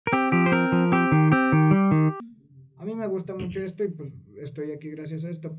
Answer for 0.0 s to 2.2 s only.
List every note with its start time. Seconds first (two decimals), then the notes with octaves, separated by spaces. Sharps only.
0.07 A#4
0.13 C4 G4
0.32 F3 G4
0.46 C5
0.52 C4 A#4
0.72 F3
0.92 C4 G4
1.12 D#3
1.32 C4 G4
1.52 D#3
1.71 G3
1.91 D#3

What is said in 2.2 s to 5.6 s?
A mí me gusta mucho esto y pues estoy aquí gracias a esto.